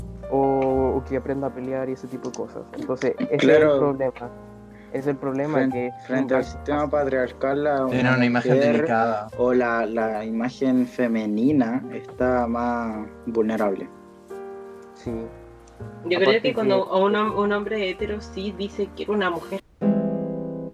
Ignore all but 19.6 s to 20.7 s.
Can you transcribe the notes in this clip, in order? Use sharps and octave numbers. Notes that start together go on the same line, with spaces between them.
E3 G3 G#3 C4 G4 E5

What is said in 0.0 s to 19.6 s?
O, o que aprenda a pelear y ese tipo de cosas. Entonces, ese es el problema. Es el problema frente, que frente al sistema patriarcal, la Tiene una imagen delicada. o la, la imagen femenina está más vulnerable. Sí, Yo Aparte creo que cuando a un, un hombre hetero sí dice quiero una mujer